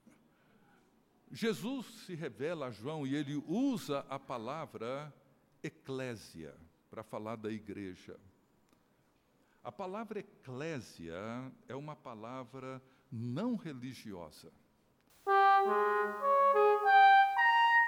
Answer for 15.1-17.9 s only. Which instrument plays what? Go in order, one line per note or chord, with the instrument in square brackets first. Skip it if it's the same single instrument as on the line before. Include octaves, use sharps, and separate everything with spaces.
[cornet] G4
G#3
C#5
G#4
G5
A#5